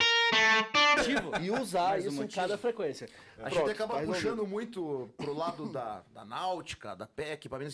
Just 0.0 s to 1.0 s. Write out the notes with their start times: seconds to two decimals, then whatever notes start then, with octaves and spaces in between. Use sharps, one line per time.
0.01 A#4
0.32 A3
0.75 D4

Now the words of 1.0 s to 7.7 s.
motivo. E usar Mais isso em cada frequência. A Pronto, gente acaba tá puxando muito pro lado da, da náutica, da PEC, equipamentos